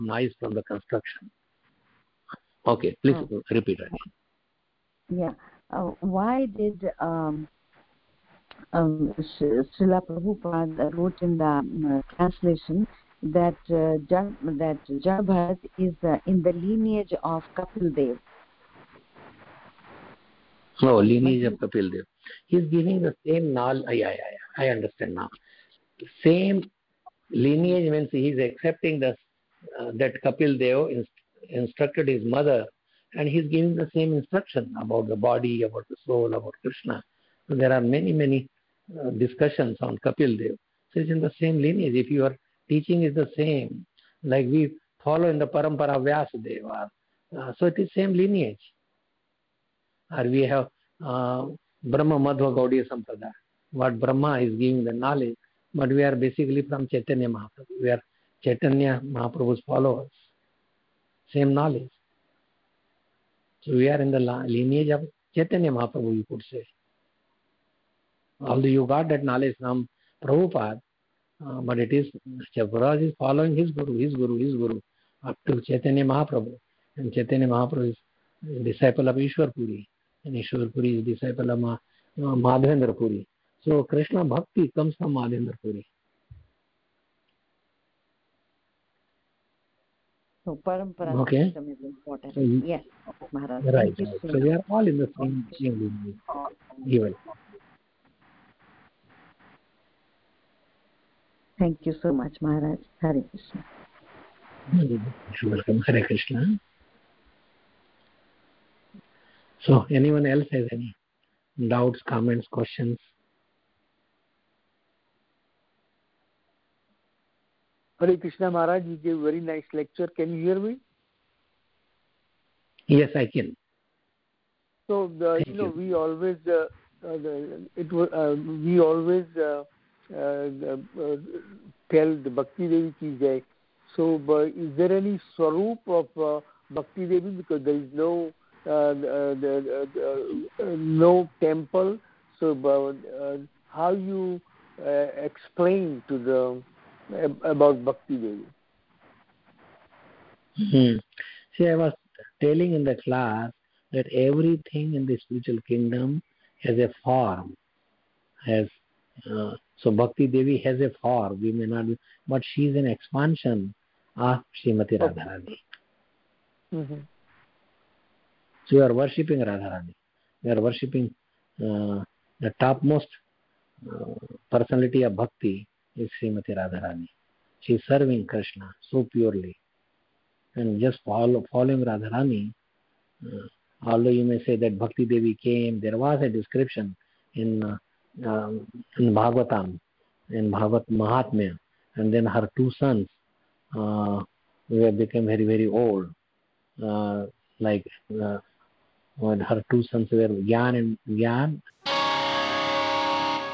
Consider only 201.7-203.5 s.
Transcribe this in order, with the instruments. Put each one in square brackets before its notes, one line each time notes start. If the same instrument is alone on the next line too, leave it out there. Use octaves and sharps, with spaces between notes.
[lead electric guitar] C#4 D#4 [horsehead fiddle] G4 C#5